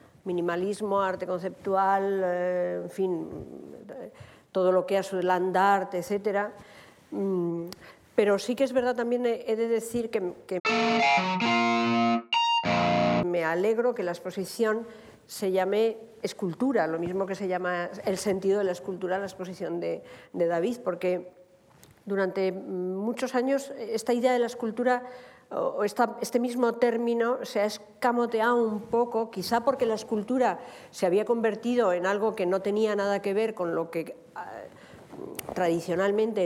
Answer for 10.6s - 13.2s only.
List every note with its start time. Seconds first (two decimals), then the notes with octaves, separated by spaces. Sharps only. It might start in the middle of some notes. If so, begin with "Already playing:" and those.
10.66 A#3 A4
11.00 F5 G#5
11.17 F#3
11.41 A#3 F4
12.34 A#5
12.65 F2 A#2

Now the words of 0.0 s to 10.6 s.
minimalismo, arte conceptual, eh, en fin, todo lo que es el land art, etc. Mm, pero sí que es verdad también he de decir que,